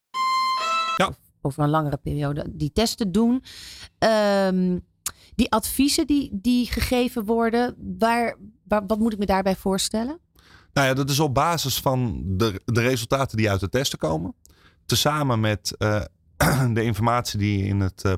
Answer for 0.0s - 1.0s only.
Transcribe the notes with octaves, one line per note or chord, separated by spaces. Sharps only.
C6
E5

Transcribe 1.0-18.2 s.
ja. of over een langere periode, die testen doen. Um, die adviezen die, die gegeven worden, waar, waar, wat moet ik me daarbij voorstellen? Nou ja, dat is op basis van de, de resultaten die uit de testen komen. Tezamen met uh, de informatie die je in het uh,